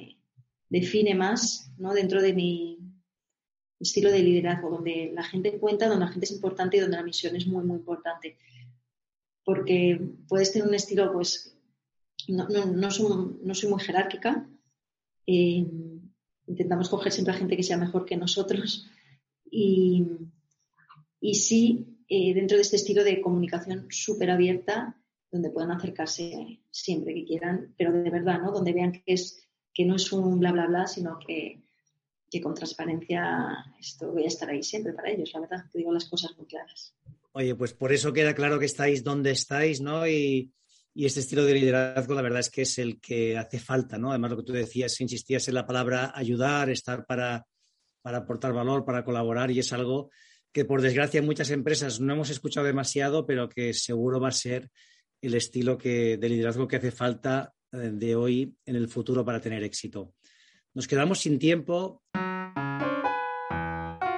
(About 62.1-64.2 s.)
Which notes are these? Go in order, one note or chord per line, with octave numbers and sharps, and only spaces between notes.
F#3
C#3
C#4 D4 C5
B4 G#5
E2
F4 F#4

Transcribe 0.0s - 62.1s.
define más ¿no? dentro de mi estilo de liderazgo, donde la gente cuenta, donde la gente es importante y donde la misión es muy, muy importante. Porque puedes tener un estilo, pues, no, no, soy, muy jerárquica. Eh, intentamos coger siempre a gente que sea mejor que nosotros y, y sí, eh, dentro de este estilo de comunicación súper abierta, donde puedan acercarse siempre que quieran, pero de verdad, ¿no? Donde vean que, es, que no es un bla, bla, bla, sino que, que con transparencia esto voy a estar ahí siempre para ellos, la verdad, que digo las cosas muy claras. Oye, pues por eso queda claro que estáis donde estáis, ¿no? Y, y este estilo de liderazgo, la verdad es que es el que hace falta, ¿no? Además, lo que tú decías, insistías en la palabra ayudar, estar para, para aportar valor, para colaborar, y es algo que, por desgracia, en muchas empresas no hemos escuchado demasiado, pero que seguro va a ser el estilo de liderazgo que hace falta eh, de hoy en el futuro para tener éxito. Nos quedamos sin tiempo.